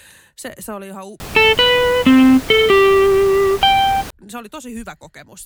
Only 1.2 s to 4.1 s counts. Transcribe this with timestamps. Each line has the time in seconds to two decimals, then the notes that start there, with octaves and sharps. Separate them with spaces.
1.36 A4
1.59 B4
2.06 C4
2.50 A4
2.70 G4
3.63 G5